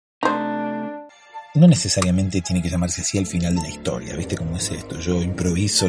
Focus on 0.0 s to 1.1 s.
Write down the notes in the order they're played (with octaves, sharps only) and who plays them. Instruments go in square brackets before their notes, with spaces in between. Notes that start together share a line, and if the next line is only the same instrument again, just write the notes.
[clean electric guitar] C3 A3 [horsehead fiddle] D4 [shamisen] D#4 C5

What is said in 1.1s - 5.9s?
no necesariamente tiene que llamarse así al final de la historia, ¿viste cómo es esto? Yo improviso